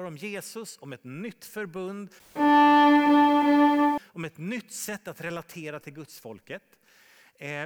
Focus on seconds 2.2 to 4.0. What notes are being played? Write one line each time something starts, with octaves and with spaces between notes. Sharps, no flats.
D4
D4
D4